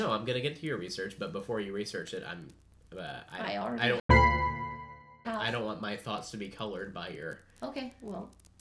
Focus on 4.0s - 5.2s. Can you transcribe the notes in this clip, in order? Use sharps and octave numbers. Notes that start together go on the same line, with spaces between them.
D2 A#2 B5 C7